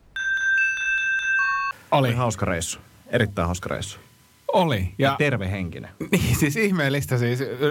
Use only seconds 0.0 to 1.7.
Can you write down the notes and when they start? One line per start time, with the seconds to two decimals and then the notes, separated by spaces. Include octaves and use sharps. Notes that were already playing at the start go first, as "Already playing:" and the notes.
0.16 G6
0.37 G6
0.58 E7
0.77 G6
0.98 G6
1.19 G6
1.39 C#6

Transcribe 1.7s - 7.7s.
Oli Oli. hauska reissu. Erittäin hauska reissu. Oli. Ja, Ja, terve henkinen. niin, siis ihmeellistä siis,